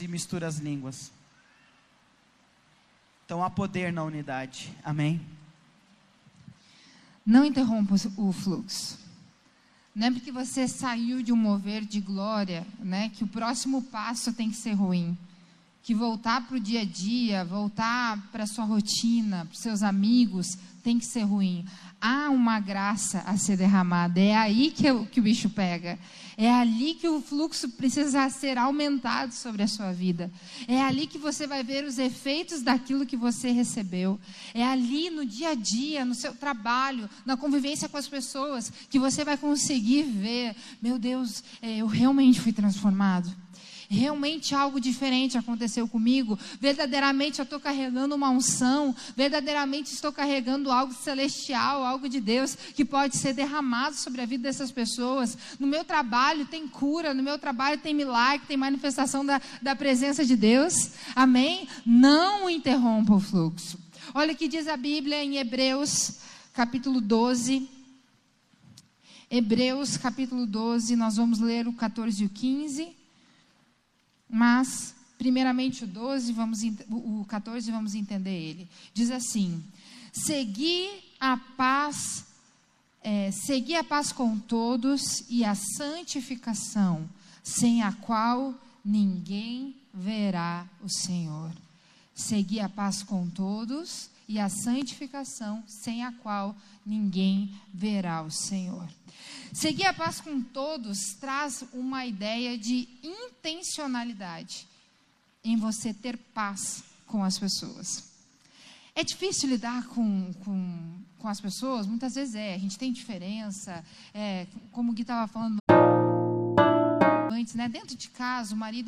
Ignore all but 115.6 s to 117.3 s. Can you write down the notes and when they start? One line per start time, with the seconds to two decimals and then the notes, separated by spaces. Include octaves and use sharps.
115.69 A#2 F3 C#4 D#4
116.58 D4 E4
117.01 C#4 D#4